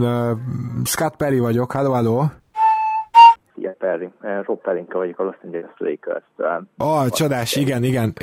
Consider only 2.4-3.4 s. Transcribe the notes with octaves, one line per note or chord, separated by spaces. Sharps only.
A5
A#5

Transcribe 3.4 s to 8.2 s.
Szia Perry, Rob Pelinka vagyok a Los Angeles lakers Ó, oh, csodás, igen, igen.